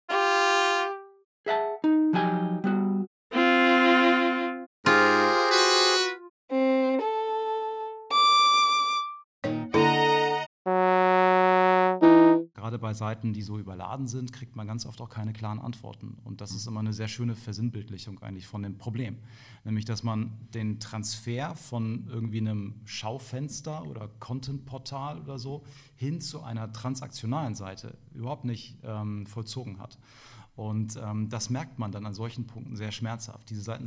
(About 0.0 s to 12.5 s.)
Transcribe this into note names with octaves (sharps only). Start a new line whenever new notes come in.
F4 G4
G#4 E5 F#5 A5
D#4
F3 F#3 D#4 G4 G#5
G3 B3 F#4
C4 F4
G#2 F4 G4 G#4 A#4 C5
F#4 B4
C4
A4
D6
A#2 D#3 D#4 C#5
D3 A#3 D4 E4 A4 D#5 F#5 A#5
F#3
E3 D#4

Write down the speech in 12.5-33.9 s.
gerade bei Seiten, die so überladen sind, kriegt man ganz oft auch keine klaren Antworten. Und das ist immer eine sehr schöne Versinnbildlichung eigentlich von dem Problem. Nämlich, dass man den Transfer von irgendwie einem Schaufenster oder Content-Portal oder so hin zu einer transaktionalen Seite überhaupt nicht ähm, vollzogen hat. Und ähm, das merkt man dann an solchen Punkten sehr schmerzhaft. Diese Seiten